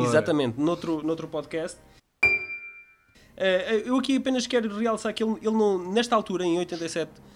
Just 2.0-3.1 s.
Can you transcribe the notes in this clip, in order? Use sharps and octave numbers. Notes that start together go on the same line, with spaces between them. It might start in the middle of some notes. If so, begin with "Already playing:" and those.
D7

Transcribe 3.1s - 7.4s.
Eh, eu aqui apenas quero realçar que ele, ele não, nesta altura, em 87,